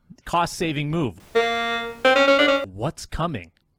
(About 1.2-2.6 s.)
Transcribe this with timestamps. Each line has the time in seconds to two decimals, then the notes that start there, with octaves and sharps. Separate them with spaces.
1.35 A#3
2.05 C4
2.16 C#4
2.28 C#4
2.38 D4
2.48 C#4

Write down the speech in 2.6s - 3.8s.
What's coming?